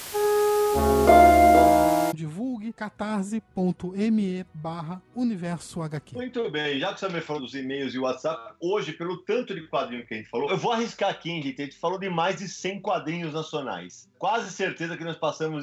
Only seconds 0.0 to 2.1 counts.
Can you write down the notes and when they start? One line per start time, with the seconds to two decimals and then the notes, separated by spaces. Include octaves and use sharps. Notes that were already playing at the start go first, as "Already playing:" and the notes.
0.14 G#4
0.75 D2 C#3
1.07 D#4 F4 F5
1.55 E3 F5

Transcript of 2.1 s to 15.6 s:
divulgue catarse.me barra universo HQ. Muito bem, já que você me falou dos e-mails e WhatsApp, hoje, pelo tanto de quadrinho que a gente falou, eu vou arriscar aqui, hein, gente? A gente falou de mais de 100 quadrinhos nacionais. Quase certeza que nós passamos